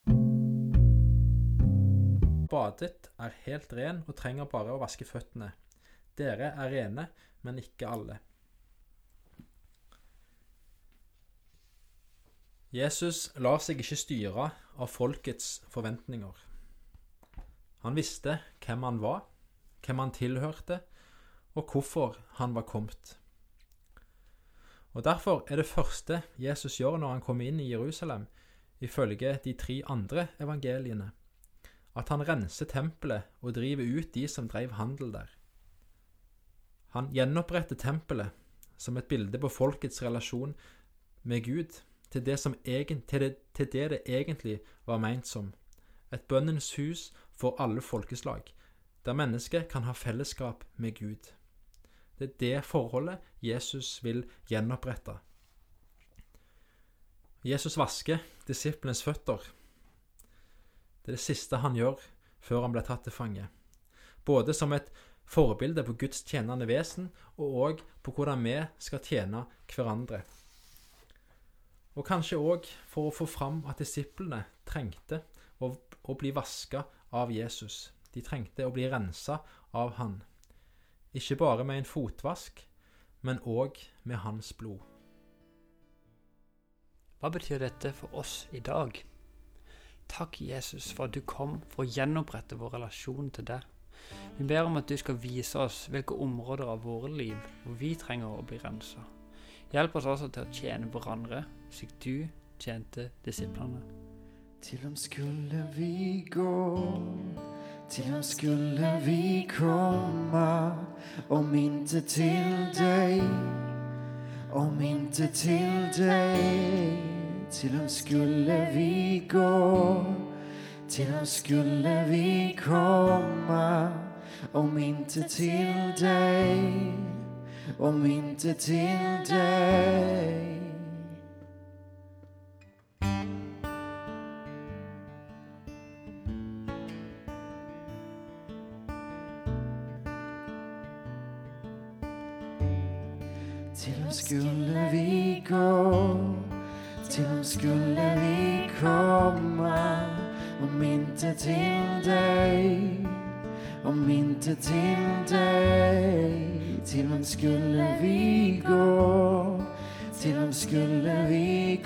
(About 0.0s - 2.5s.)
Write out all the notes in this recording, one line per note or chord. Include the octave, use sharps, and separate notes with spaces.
C3 A3
A#1
G2 C3
D#2 D#3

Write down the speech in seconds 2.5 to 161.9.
badet, er helt ren og trenger bare å vaske føttene. Dere er rene, men ikke alle. Jesus lar seg ikke styre av folkets forventninger. Han visste hvem han var, hvem han tilhørte, og hvorfor han var kommet. Og Derfor er det første Jesus gjør når han kommer inn i Jerusalem, ifølge de tre andre evangeliene, at han renser tempelet og driver ut de som drev handel der. Han gjenoppretter tempelet som et bilde på folkets relasjon med Gud, til det, egen, til det, til det det egentlig var meint som. Et bønnens hus for alle folkeslag, der mennesket kan ha fellesskap med Gud. Det er det forholdet Jesus vil gjenopprette. Jesus vasker disiplenes føtter. Det er det siste han gjør før han ble tatt til fange. Både som et forbilde på Guds tjenende vesen, og òg på hvordan vi skal tjene hverandre. Og kanskje òg for å få fram at disiplene trengte å, å bli vaska av Jesus. De trengte å bli rensa av han. Ikke bare med en fotvask, men òg med hans blod. Hva betyr dette for oss i dag? Takk, Jesus, for at du kom for å gjenopprette vår relasjon til deg. Vi ber om at du skal vise oss hvilke områder av våre liv hvor vi trenger å bli rensa. Hjelp oss også til å tjene hverandre, slik du tjente disiplene. Til om skulle vi gå, til om skulle vi komma, om inte till dig, om inte till dig. Till om skulle vi gå, till om skulle vi komma, om inte till dig, om inte till dig. Till ham skulle vi gå, til ham skulle vi komme. om inte til deg, om inte til deg. Til ham skulle vi gå, til ham skulle vi